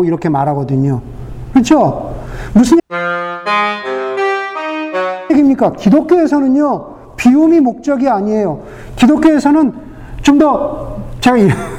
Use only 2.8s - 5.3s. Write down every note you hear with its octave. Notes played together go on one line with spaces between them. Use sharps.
F3
G#3
C3
G4
D#4
F#3